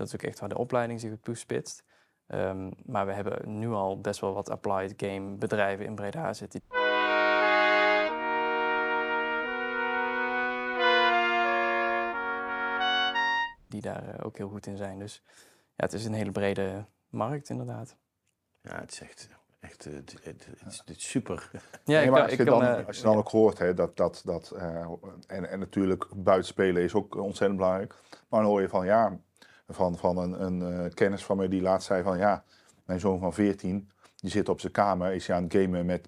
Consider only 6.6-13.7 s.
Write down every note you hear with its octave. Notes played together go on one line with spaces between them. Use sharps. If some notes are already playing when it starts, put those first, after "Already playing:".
G#3 D#4 F#4 B4
A#4
G#4
A#3 D#4 F#4 A#4
B3 F#4
A#3 F4 B4
F5
C#5
A#3 C#4 F#4 A#4
A#4
F#5
A#5